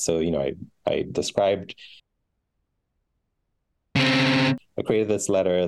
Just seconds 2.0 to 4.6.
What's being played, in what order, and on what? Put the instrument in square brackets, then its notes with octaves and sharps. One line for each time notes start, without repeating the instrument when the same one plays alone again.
[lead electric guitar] C#3 C4